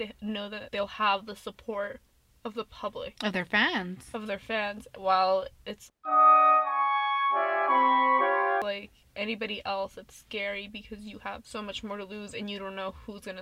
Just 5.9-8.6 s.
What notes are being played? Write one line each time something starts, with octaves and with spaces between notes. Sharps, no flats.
D4 D#5 F#5 D#6
G#5 C#6
C#4 F4 G4 D5 E5 G#5
C4 B5 C#6
F4 G4 C#5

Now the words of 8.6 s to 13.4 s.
like anybody else, it's scary because you have so much more to lose and you don't know who's gonna